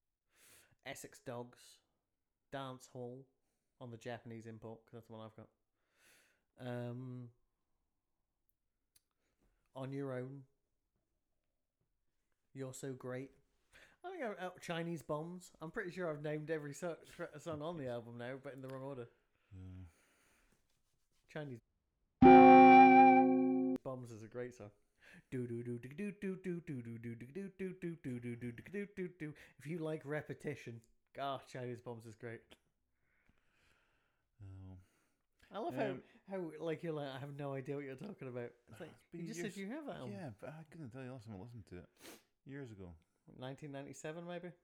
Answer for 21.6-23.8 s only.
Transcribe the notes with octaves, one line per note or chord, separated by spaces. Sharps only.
C4 F#4 G5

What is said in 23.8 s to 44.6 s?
bombs is a great song. If you like repetition, ah, Chinese bombs is great. Oh. I love um, how, how like you're like I have no idea what you're talking about. It's like, you just years, said you have that. Album. Yeah, but I couldn't tell you last time I listened to it years ago. 1997, maybe